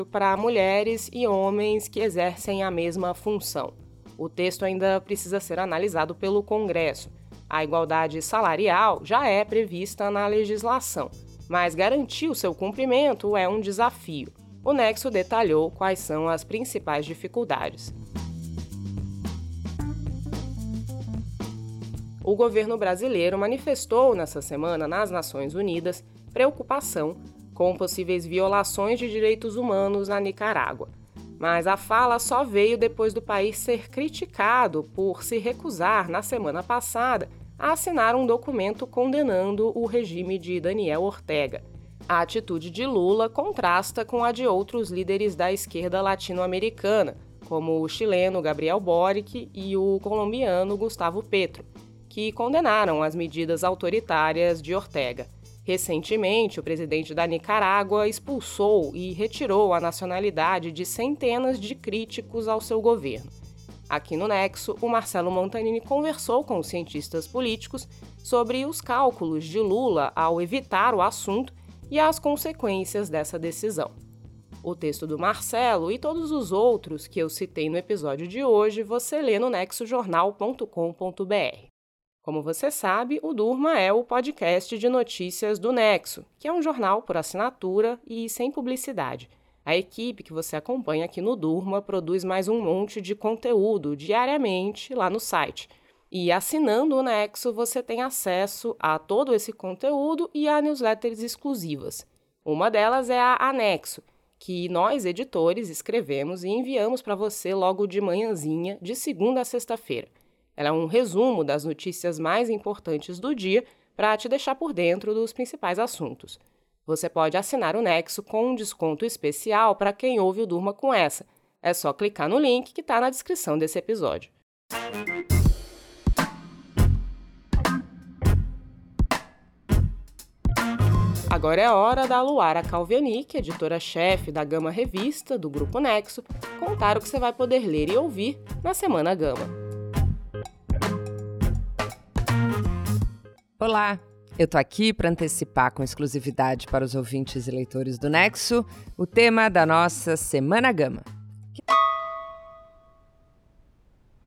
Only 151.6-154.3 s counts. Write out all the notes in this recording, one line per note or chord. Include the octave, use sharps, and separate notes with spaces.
E5 C#6 D#6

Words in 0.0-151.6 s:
para mulheres e homens que exercem a mesma função. O texto ainda precisa ser analisado pelo Congresso. A igualdade salarial já é prevista na legislação, mas garantir o seu cumprimento é um desafio. O Nexo detalhou quais são as principais dificuldades. O governo brasileiro manifestou nessa semana nas Nações Unidas preocupação com possíveis violações de direitos humanos na Nicarágua. Mas a fala só veio depois do país ser criticado por se recusar, na semana passada, a assinar um documento condenando o regime de Daniel Ortega. A atitude de Lula contrasta com a de outros líderes da esquerda latino-americana, como o chileno Gabriel Boric e o colombiano Gustavo Petro, que condenaram as medidas autoritárias de Ortega. Recentemente, o presidente da Nicarágua expulsou e retirou a nacionalidade de centenas de críticos ao seu governo. Aqui no Nexo, o Marcelo Montanini conversou com os cientistas políticos sobre os cálculos de Lula ao evitar o assunto e as consequências dessa decisão. O texto do Marcelo e todos os outros que eu citei no episódio de hoje você lê no nexojornal.com.br. Como você sabe, o Durma é o podcast de notícias do Nexo, que é um jornal por assinatura e sem publicidade. A equipe que você acompanha aqui no Durma produz mais um monte de conteúdo diariamente lá no site. E assinando o Nexo, você tem acesso a todo esse conteúdo e a newsletters exclusivas. Uma delas é a Anexo, que nós, editores, escrevemos e enviamos para você logo de manhãzinha, de segunda a sexta-feira. Ela é um resumo das notícias mais importantes do dia para te deixar por dentro dos principais assuntos. Você pode assinar o Nexo com um desconto especial para quem ouve o Durma com essa. É só clicar no link que está na descrição desse episódio. Agora é hora da Luara Calvenic, editora-chefe da Gama Revista do Grupo Nexo, contar o que você vai poder ler e ouvir na Semana Gama. Olá, eu tô aqui para antecipar com exclusividade para os ouvintes e leitores do Nexo o tema da nossa Semana Gama, que